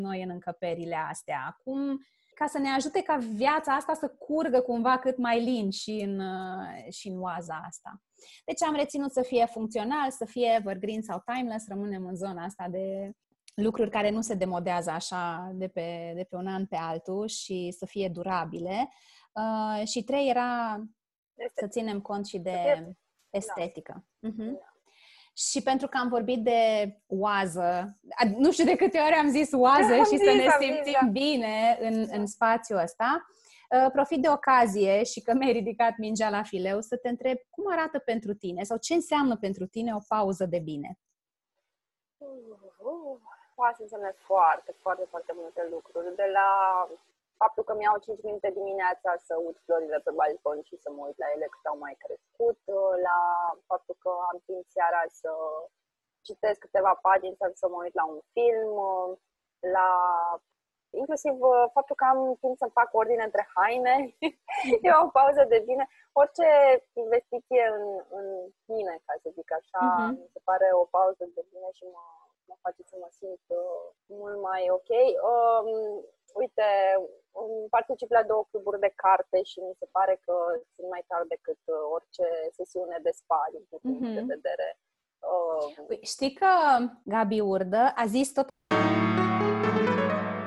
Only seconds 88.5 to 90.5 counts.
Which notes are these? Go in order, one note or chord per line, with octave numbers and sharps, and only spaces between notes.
A2 F#3 A3 D#4
F#4
G#4
G#2 F#3 A3 A4
A4
B4
C#5
D#5